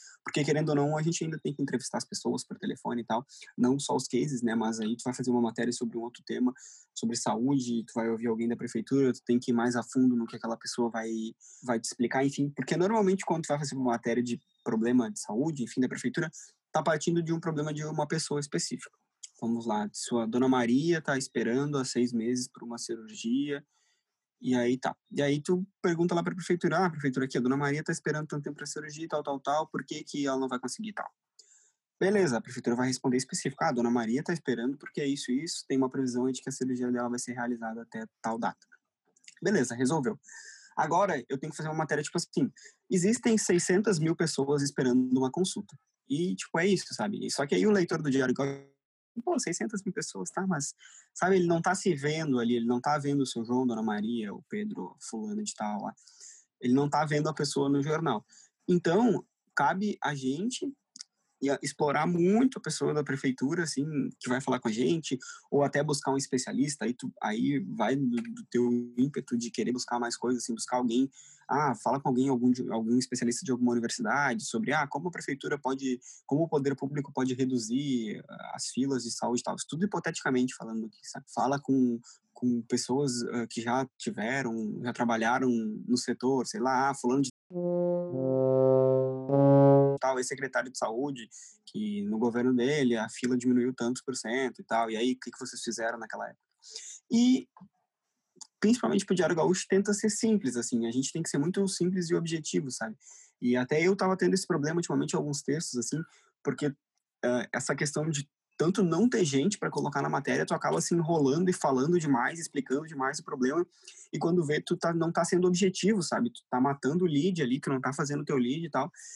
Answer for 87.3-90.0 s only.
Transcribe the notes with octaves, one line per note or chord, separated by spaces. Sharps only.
F3
C3
C#3